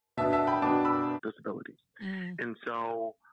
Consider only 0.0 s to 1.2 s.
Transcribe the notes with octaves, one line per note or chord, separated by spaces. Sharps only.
B2 B3 D4 E5 A5
E5 A5
G5 B5
B2 B3 D4 A5 D6
B5 E6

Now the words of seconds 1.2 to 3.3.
disabilities. Mm. And so,